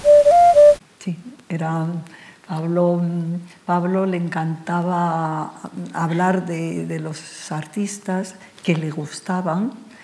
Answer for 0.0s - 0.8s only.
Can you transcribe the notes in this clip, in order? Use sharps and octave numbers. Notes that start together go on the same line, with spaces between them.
D5
D5
F5
D5